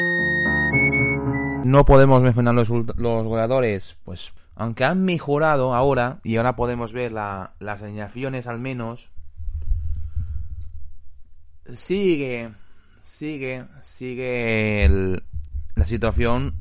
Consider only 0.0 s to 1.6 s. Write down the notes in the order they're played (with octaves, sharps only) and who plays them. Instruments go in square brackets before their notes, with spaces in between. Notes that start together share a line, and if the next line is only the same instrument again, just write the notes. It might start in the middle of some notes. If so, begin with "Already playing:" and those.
Already playing: [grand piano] F3 [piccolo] A#6
[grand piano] D2
D2
[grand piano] C#3 [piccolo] C#7
[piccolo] C#7
[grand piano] C#3
C#3
[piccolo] B6